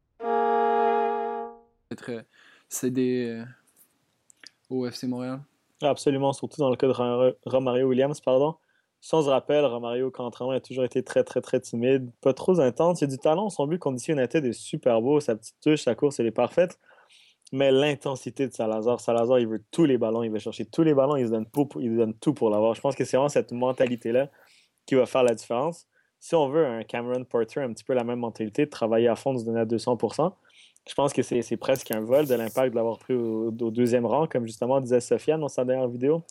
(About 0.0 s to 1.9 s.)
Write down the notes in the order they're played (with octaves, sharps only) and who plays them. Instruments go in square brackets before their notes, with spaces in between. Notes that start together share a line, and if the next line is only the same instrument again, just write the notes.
[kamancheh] A#3 G#4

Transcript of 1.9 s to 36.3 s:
être euh, cédé euh, au FC Montréal? Absolument, surtout dans le cas de Romario Williams, pardon. Sans rappel, Romario, quand entraînement, a toujours été très, très, très timide, pas trop intense. Il a du talent, son but condition était super beau, sa petite touche, sa course, elle est parfaite mais l'intensité de Salazar, Salazar, il veut tous les ballons, il veut chercher tous les ballons, il se donne, il donne tout pour l'avoir. Je pense que c'est vraiment cette mentalité-là qui va faire la différence. Si on veut un Cameron Porter, un petit peu la même mentalité, travailler à fond, se donner à 200%, je pense que c'est presque un vol de l'impact de l'avoir pris au, deuxième rang, comme justement disait Sofiane dans sa dernière vidéo.